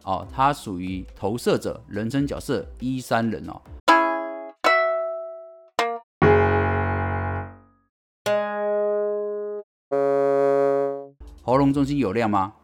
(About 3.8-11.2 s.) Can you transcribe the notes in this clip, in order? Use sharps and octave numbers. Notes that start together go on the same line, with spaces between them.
C#4 E4 G#4
F#4 E5
A#3
F#1 G#4
G#3
C#3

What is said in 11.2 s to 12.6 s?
喉咙中心有亮吗？